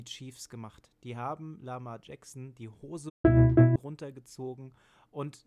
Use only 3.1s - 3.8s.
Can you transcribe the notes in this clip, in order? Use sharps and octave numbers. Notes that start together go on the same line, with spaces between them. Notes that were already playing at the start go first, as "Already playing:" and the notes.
C#2 B2 E4
B2 E4